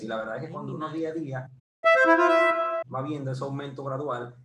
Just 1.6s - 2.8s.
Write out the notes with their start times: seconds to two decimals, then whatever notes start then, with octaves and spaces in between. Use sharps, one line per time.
1.85 E5
1.96 C5
2.07 E4
2.17 F4
2.28 E5